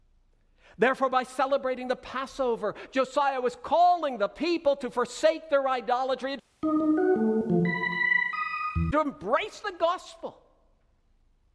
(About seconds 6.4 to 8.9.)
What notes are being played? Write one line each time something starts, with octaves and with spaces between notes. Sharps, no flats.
D#4
D#4
F#4
A3
F3
B5
B5
D#6
E2